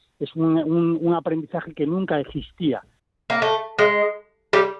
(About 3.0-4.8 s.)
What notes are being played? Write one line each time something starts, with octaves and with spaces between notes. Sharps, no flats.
A#3
A3
G#3
G3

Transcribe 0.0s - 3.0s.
Es un, un aprendizaje que nunca existía.